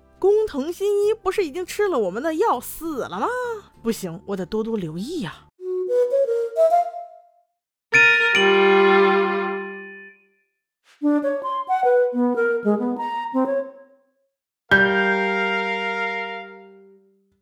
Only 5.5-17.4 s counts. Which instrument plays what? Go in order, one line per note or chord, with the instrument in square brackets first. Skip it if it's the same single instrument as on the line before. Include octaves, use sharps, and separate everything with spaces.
[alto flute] F#4
B4
C#5
A#4
E5
F5
[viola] A#4 [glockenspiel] A6 D7 D#7
[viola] G3 F4 [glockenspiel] D7 F#7
[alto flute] D4
C#5
C6
F#5
B4
B3
A#4
G#3
B3
A#5
C4
C#5
[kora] G3 [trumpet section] A#4 F5 [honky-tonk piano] G6